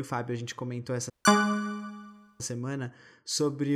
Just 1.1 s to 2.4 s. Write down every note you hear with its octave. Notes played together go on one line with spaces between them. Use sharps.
G#3 D6 F#6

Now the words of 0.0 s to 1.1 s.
o Fábio a gente comentou essa